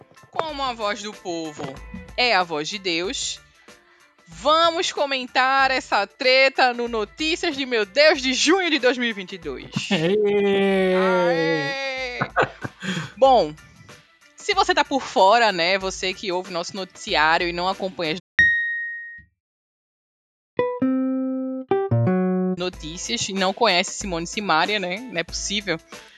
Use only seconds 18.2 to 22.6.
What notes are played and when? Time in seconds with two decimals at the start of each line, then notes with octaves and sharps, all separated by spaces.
18.39 A#6
20.59 B4
20.82 C4
21.71 G4
21.91 A#2
22.07 F#3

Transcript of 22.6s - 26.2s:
notícias e não conhece Simone e Simaria, né, não é possível.